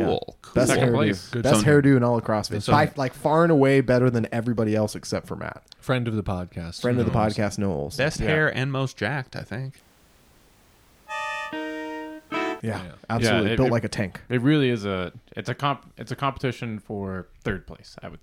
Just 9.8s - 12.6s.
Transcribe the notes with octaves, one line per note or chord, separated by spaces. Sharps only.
D5 D#5 A5
D#4 A#4
A3 D#4 E4 F#4 A4 E6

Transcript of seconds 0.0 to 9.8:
cool. Best Second hairdo, place. Good. best So- hairdo in all of CrossFit. So- By, like far and away better than everybody else except for Matt. Friend of the podcast. Friend of the Noah Ohlsen. podcast, Noah Ohlsen. Best Yeah. hair and most jacked, I think.